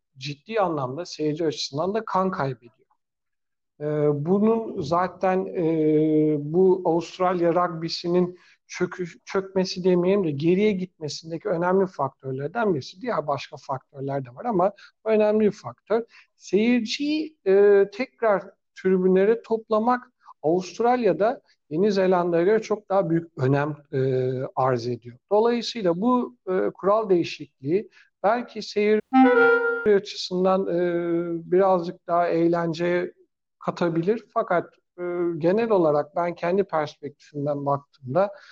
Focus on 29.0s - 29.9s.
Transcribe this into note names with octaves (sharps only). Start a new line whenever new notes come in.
C4
B4
A#4